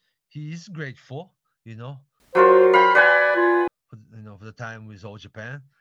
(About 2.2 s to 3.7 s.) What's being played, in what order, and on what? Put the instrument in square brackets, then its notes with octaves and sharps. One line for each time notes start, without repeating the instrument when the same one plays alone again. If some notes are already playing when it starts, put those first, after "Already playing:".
[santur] F#3 F4 A#4 [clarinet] C5
[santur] F5 G5 [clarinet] B5
[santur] B4 F#5 G#5 [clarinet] D5
[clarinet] F4